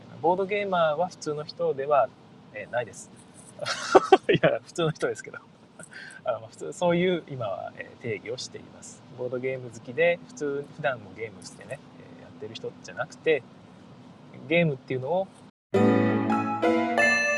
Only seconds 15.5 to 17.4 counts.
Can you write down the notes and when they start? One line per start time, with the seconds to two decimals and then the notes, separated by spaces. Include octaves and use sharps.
15.74 A2 G3 A3 B3 C#4
16.30 G#5 E6
16.62 A#3 E4 B4 F5
16.98 D5 A6 C7 E7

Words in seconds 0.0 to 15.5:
ボードゲーマーは普通の人ではないです。いや普通の人ですけどあの普通そういう今は定義をしています。ボードゲーム好きで普通普段もゲームしてねやってる人じゃなくてゲームっていうのを